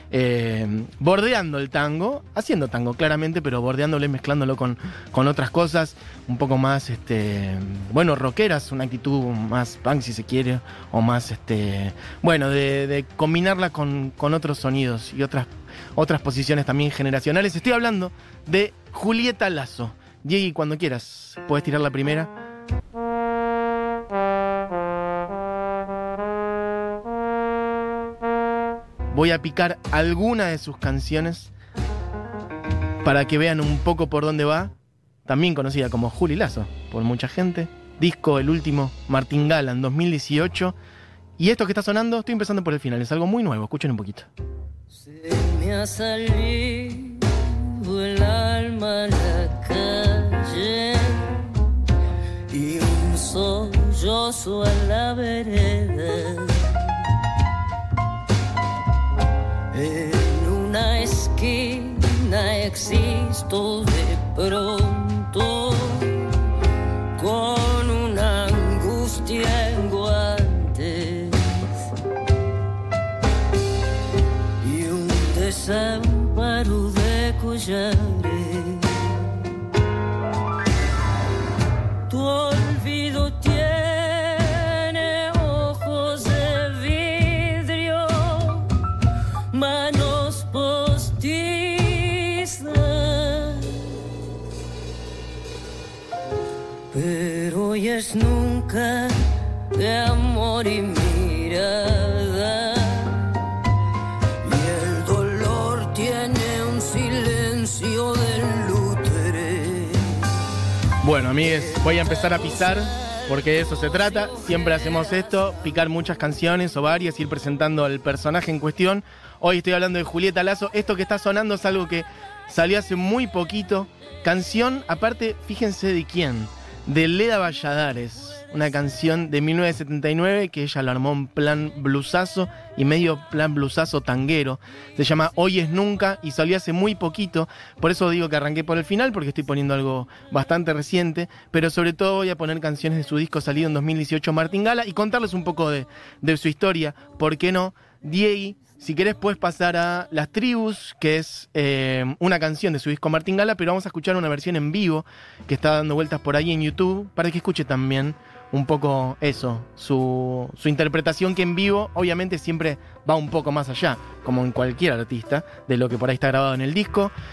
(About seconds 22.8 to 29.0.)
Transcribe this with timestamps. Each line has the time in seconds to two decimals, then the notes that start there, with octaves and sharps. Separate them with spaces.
22.96 A#3
24.12 G3
24.71 F3
25.29 G3
25.88 G3
26.18 G#3
27.05 A#3
28.22 A#3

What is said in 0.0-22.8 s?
eh, bordeando el tango, haciendo tango claramente, pero bordeándolo y mezclándolo con, con otras cosas un poco más, este, bueno, rockeras, una actitud más punk si se quiere, o más, este, bueno, de, de combinarla con, con otros sonidos y otras otras posiciones también generacionales. Estoy hablando de Julieta Lazo. Diego, cuando quieras, puedes tirar la primera.